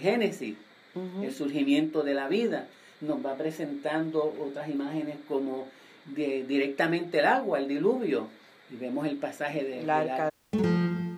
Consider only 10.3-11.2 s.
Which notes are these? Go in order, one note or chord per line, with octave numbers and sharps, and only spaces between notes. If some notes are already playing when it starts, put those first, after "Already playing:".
A3
F#3
F3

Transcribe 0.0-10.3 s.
Génesis el surgimiento de la vida. Nos va presentando otras imágenes como directamente el agua, el diluvio. Y vemos el pasaje de, del arca